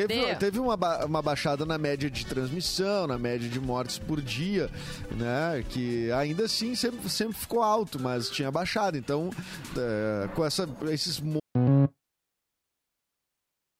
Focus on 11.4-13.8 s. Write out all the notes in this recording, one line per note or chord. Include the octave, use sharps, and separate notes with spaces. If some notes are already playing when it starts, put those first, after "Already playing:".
B2
C#3